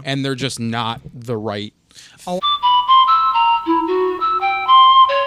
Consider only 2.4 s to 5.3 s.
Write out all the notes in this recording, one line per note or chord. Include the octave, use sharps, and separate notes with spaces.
D6
B5
C6
E6
A#5
E4
F#4
E6
G5
C6
C#5